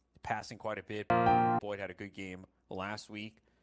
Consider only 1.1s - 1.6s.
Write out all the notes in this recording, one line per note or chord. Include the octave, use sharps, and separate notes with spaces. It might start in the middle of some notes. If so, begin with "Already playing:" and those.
Already playing: A#2 F3 A#3 F5
G5